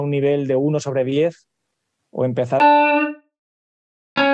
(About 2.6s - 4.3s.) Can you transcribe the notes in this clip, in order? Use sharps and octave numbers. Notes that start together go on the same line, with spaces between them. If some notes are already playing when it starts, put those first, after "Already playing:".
Already playing: D4
C#4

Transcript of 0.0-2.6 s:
a un nivel de 1 sobre 10 o empezar